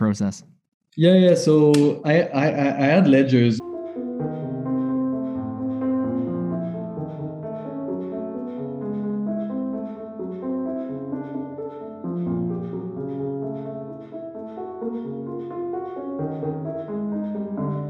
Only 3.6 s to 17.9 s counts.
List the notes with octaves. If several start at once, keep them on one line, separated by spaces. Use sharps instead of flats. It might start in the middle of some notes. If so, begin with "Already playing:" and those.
Already playing: F4
E4
B3
D#3
C3
C4
C4
A3
A2
C4
C4
A#2
F3
E4
A3
D#3
D#3
A3
C#4
F#3
A3
B3
C#3
G#3
G#3
E4
C4
A3
A3
F#3
C4
E4
C#3
D4
D4
A4
A3
F3
A#2
G4
F#3
C#3
C#3
A3
A3
E4
E4
A3
F#4
A#3
C#3
F4
F4
F#4
C#4
D#3
D#3
E4
G#3
D#4
G3
D3